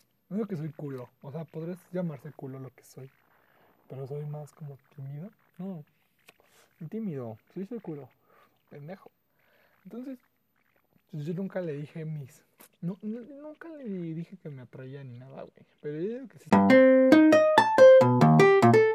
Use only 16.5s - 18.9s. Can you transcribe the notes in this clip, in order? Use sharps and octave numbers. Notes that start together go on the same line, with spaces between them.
G2
C4
D#4
D#5
A5
C5
B2
D#2
G4
A#2
A4